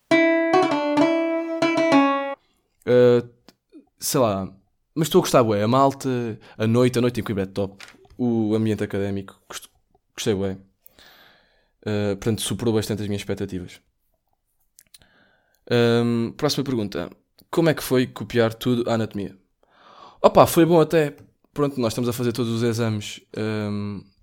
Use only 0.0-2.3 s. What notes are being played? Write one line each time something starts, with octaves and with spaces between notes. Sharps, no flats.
E4
F#4
E4
D4
D4
E4
E4
E4
C#4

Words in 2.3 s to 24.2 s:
Uh, sei lá, mas estou a gostar bué, a malta, a noite, a noite em Coimbra é top. O ambiente académico, gostei bué. Uh, portanto, superou bastante as minhas expectativas. Um, próxima pergunta. Como é que foi copiar tudo a anatomia? Opa, foi bom até. Pronto, nós estamos a fazer todos os exames um,